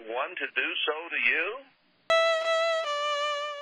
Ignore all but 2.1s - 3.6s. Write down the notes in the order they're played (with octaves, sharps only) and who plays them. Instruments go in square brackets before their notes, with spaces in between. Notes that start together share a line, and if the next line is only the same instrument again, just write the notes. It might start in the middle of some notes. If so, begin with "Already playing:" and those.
Already playing: [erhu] E5
E5
D5